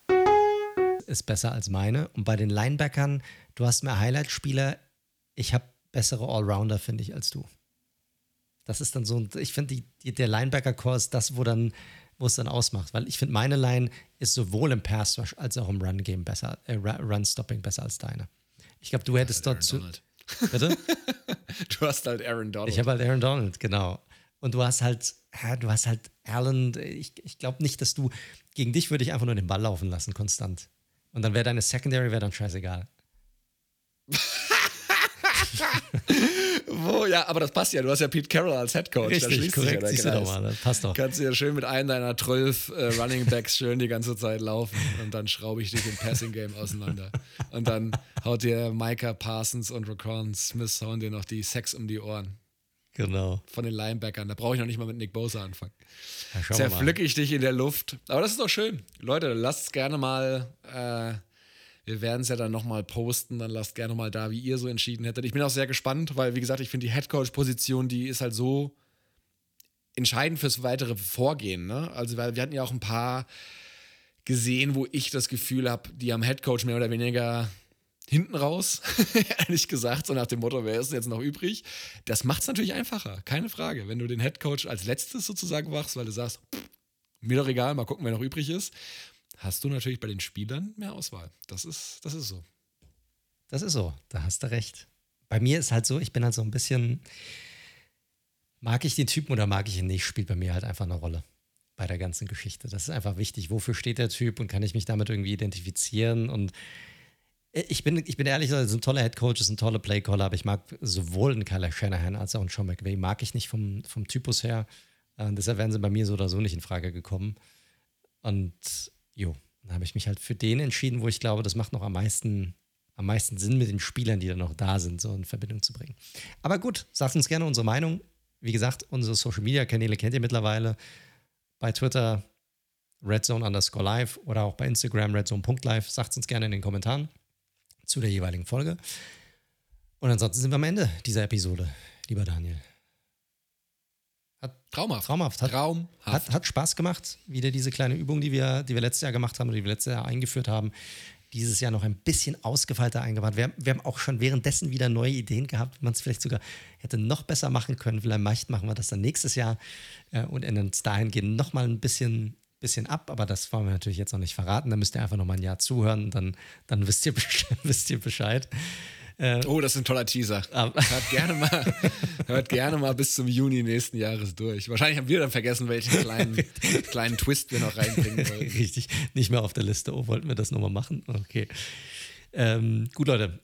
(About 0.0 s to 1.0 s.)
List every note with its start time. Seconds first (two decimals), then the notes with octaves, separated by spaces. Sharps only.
0.09 F#4
0.26 G#4
0.77 F#4